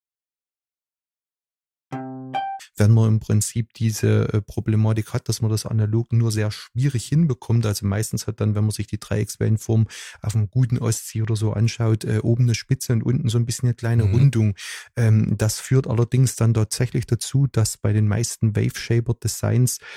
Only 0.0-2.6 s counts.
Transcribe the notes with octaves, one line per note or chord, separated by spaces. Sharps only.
C3
G5